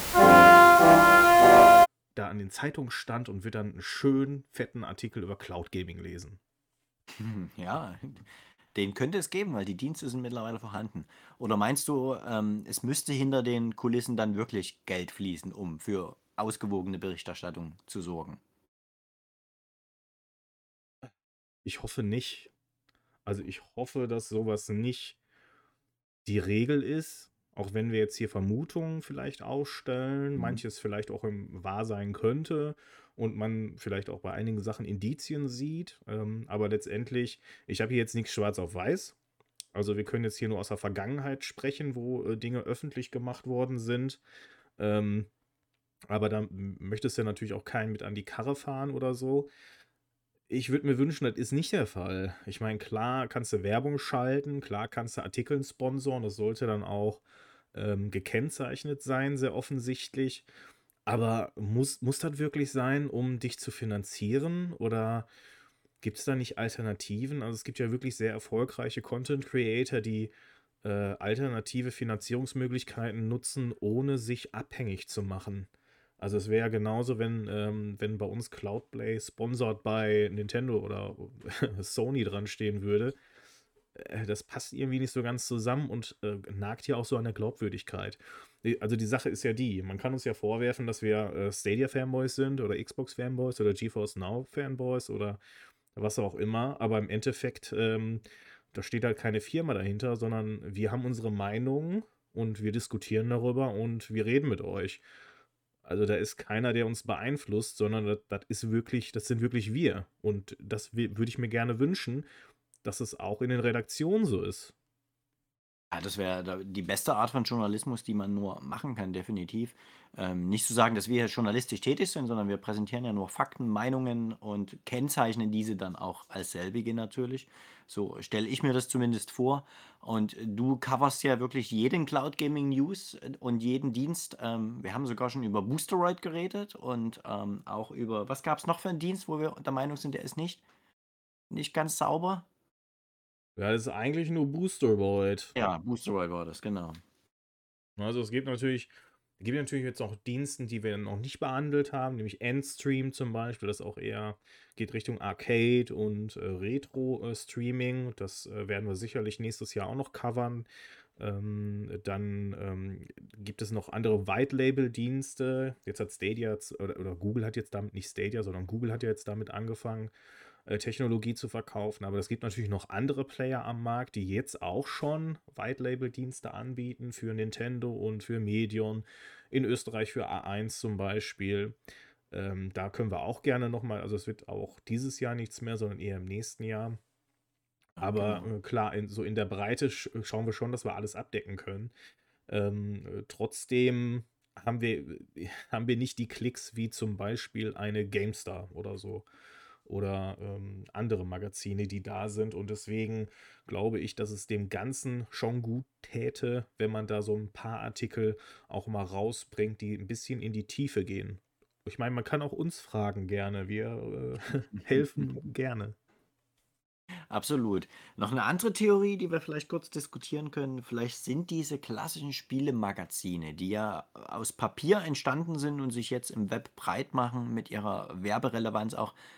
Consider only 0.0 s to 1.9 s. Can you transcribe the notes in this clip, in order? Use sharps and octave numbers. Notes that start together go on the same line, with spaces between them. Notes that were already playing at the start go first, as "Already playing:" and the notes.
F2 D3 G3 F4
G2 E3 G3 F4
E2 B2 G3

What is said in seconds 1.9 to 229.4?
da an den Zeitungsstand und würde dann einen schönen, fetten Artikel über Cloud Gaming lesen. Hm, ja, den könnte es geben, weil die Dienste sind mittlerweile vorhanden. Oder meinst du, ähm, es müsste hinter den Kulissen dann wirklich Geld fließen, um für ausgewogene Berichterstattung zu sorgen? Ich hoffe nicht. Also ich hoffe, dass sowas nicht die Regel ist, auch wenn wir jetzt hier Vermutungen vielleicht ausstellen, mhm. manches vielleicht auch im wahr sein könnte und man vielleicht auch bei einigen Sachen Indizien sieht. Ähm, aber letztendlich, ich habe hier jetzt nichts schwarz auf weiß. Also wir können jetzt hier nur aus der Vergangenheit sprechen, wo äh, Dinge öffentlich gemacht worden sind. Ähm, aber da möchtest du ja natürlich auch keinen mit an die Karre fahren oder so. Ich würde mir wünschen, das ist nicht der Fall. Ich meine, klar kannst du Werbung schalten, klar kannst du Artikeln sponsoren, das sollte dann auch ähm, gekennzeichnet sein, sehr offensichtlich. Aber muss, muss das wirklich sein, um dich zu finanzieren? Oder gibt es da nicht Alternativen? Also es gibt ja wirklich sehr erfolgreiche Content Creator, die äh, alternative Finanzierungsmöglichkeiten nutzen, ohne sich abhängig zu machen. Also es wäre ja genauso, wenn, ähm, wenn bei uns Cloudplay sponsored bei Nintendo oder Sony dran stehen würde. äh, das passt irgendwie nicht so ganz zusammen und äh, nagt hier auch so an der Glaubwürdigkeit. Also die Sache ist ja die, man kann uns ja vorwerfen, dass wir äh, Stadia-Fanboys sind oder Xbox-Fanboys oder GeForce Now-Fanboys oder was auch immer, aber im Endeffekt, ähm, da steht halt keine Firma dahinter, sondern wir haben unsere Meinung und wir diskutieren darüber und wir reden mit euch. Also da ist keiner, der uns beeinflusst, sondern das, das ist wirklich, das sind wirklich wir. Und das würde ich mir gerne wünschen, dass es auch in den Redaktionen so ist. Ja, das wäre die beste Art von Journalismus, die man nur machen kann, definitiv. Ähm, nicht zu sagen, dass wir journalistisch tätig sind, sondern wir präsentieren ja nur Fakten, Meinungen und kennzeichnen diese dann auch als selbige natürlich. So stelle ich mir das zumindest vor. Und du coverst ja wirklich jeden Cloud Gaming News und jeden Dienst. Ähm, wir haben sogar schon über Boosteroid geredet und ähm, auch über, was gab es noch für einen Dienst, wo wir der Meinung sind, der ist nicht, nicht ganz sauber? Ja, das ist eigentlich nur Boosteroid. Ja, Boosteroid war das, genau. Also es gibt natürlich, gibt natürlich jetzt auch Diensten, die wir noch nicht behandelt haben, nämlich Endstream zum Beispiel, das auch eher geht Richtung Arcade und äh, Retro-Streaming. Das äh, werden wir sicherlich nächstes Jahr auch noch covern. Ähm, dann ähm, gibt es noch andere White-Label-Dienste. Jetzt hat Stadia, oder, oder Google hat jetzt damit, nicht Stadia, sondern Google hat ja jetzt damit angefangen, äh, Technologie zu verkaufen. Aber es gibt natürlich noch andere Player am Markt, die jetzt auch schon White-Label-Dienste anbieten für Nintendo und für Medion. In Österreich für A1 zum Beispiel. Ähm, da können wir auch gerne nochmal, also es wird auch dieses Jahr nichts mehr, sondern eher im nächsten Jahr. Aber genau. äh, klar, in, so in der Breite sch schauen wir schon, dass wir alles abdecken können. Ähm, äh, trotzdem haben wir, haben wir nicht die Klicks wie zum Beispiel eine GameStar oder so oder ähm, andere Magazine, die da sind. Und deswegen glaube ich, dass es dem Ganzen schon gut täte, wenn man da so ein paar Artikel auch mal rausbringt, die ein bisschen in die Tiefe gehen. Ich meine, man kann auch uns fragen gerne. Wir äh, helfen gerne. Absolut. Noch eine andere Theorie, die wir vielleicht kurz diskutieren können. Vielleicht sind diese klassischen Spielemagazine, die ja aus Papier entstanden sind und sich jetzt im Web breit machen mit ihrer Werberelevanz auch,